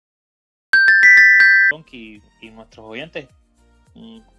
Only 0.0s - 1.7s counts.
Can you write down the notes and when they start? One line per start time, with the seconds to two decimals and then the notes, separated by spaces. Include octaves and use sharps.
0.73 G6
0.88 A6
1.03 B6
1.17 A6
1.40 G6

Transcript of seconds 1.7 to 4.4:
y, y nuestros oyentes mm,